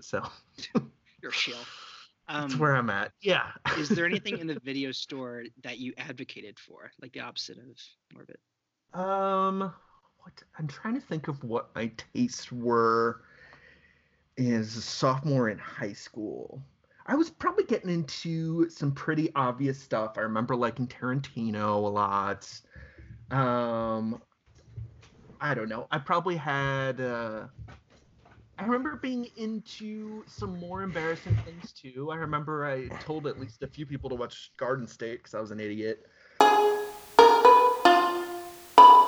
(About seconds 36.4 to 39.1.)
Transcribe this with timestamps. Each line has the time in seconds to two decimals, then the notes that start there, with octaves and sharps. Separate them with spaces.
36.41 G#4
37.19 A#4
37.45 B4
37.85 F4
38.78 B5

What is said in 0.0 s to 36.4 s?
So You're a shill. that's Um, where I'm at. Yeah. is there anything in the video store that you advocated for, like the opposite of Norbit? Um, what I'm trying to think of what my tastes were as a sophomore in high school. I was probably getting into some pretty obvious stuff. I remember liking Tarantino a lot. Um, I don't know. I probably had. Uh, I remember being into some more embarrassing things too. I remember I told at least a few people to watch Garden State because I was an idiot.